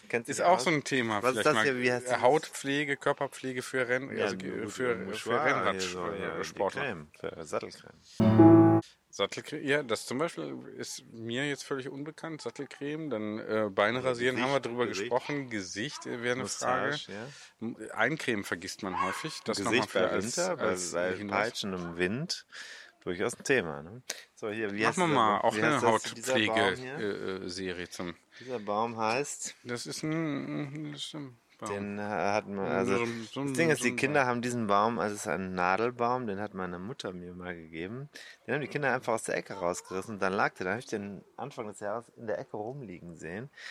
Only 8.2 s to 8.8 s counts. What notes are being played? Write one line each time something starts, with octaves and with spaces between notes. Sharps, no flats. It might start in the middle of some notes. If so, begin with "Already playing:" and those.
Already playing: A2 F#3
E3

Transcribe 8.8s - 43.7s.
Sattelcreme, ja, das zum Beispiel ist mir jetzt völlig unbekannt. Sattelcreme, dann äh, Beine rasieren, Gesicht, haben wir drüber Gesicht. gesprochen. Gesicht äh, wäre eine Frage. Ja. Eincremen vergisst man häufig. Das Gesicht für bei als, Winter, als bei Hinweis. peitschendem Wind, durchaus ein Thema. Ne? So, hier, wie Machen wir mal auch eine? Hautpflege-Serie zum. Dieser Baum heißt, Das ist ein, das ist ein Baum. den äh, hat man, also So so das Ding ist, so die Kinder Baum. haben diesen Baum, also es ist ein Nadelbaum, den hat meine Mutter mir mal gegeben. Den haben die Kinder einfach aus der Ecke rausgerissen und dann lag der, dann habe ich den Anfang des Jahres in der Ecke rumliegen sehen.